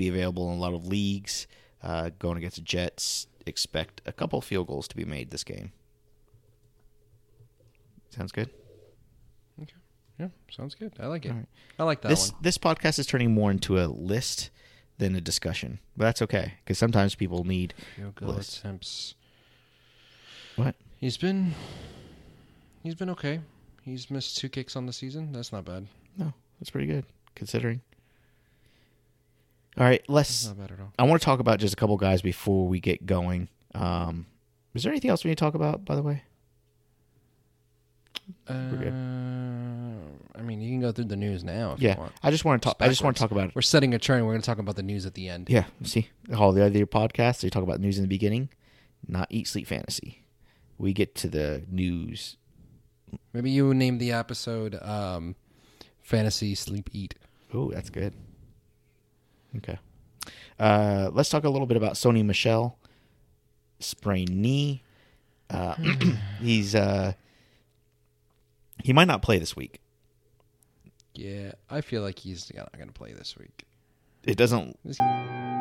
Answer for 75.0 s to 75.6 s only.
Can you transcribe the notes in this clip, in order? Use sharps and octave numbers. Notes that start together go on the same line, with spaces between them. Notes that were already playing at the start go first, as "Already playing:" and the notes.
Already playing: B2 G5